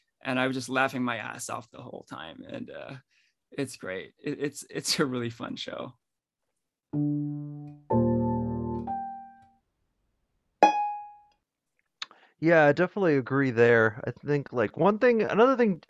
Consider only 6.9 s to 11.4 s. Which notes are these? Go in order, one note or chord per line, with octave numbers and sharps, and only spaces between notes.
D3
D#1 A#2 C5 A5
G5
G#5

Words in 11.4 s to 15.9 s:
Yeah, I definitely agree there. I think like one thing, another thing